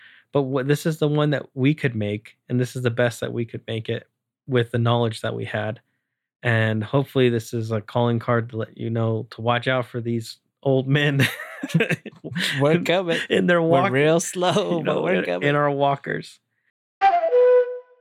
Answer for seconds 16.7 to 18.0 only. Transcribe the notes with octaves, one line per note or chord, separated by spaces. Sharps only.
G5
F5
E5
B4